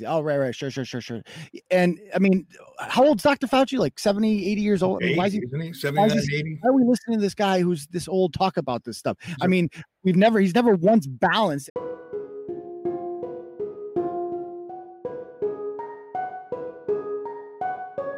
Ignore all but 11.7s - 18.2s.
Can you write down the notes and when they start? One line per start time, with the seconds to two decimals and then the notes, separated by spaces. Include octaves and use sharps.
11.76 B4
12.13 G#4
12.49 F4
12.85 F4
13.23 B4
13.60 G#4
13.96 F4
14.32 F4
14.69 F#5
15.05 B4
15.42 G#4
15.79 A#5
16.15 F#5
16.52 B4
16.89 G#4
17.25 A#5
17.61 F#5
17.98 C#5